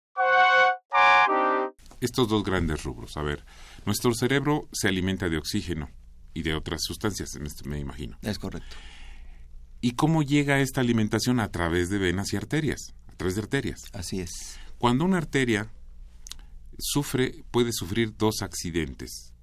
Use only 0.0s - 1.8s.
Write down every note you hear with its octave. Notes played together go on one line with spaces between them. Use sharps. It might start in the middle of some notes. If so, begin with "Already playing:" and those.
C5 F#5 C#6
C#5 F#5 G#5 A#5 C6 D6
C4 D4 D#4 G4